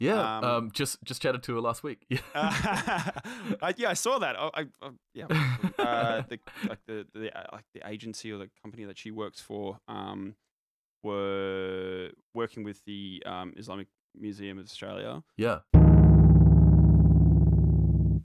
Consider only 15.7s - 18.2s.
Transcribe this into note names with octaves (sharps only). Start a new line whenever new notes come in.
C#2 G#2 D#3 F3